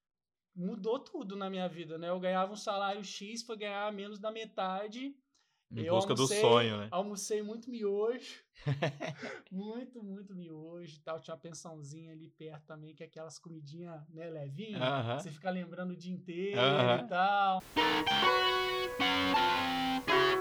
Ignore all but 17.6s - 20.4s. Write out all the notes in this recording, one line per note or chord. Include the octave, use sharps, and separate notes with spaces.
D#4 A4 A#4
C#2 G5
F#4 B4 C#5
C#4 F#5
C4 A5
E4 F#4 G#4 C#5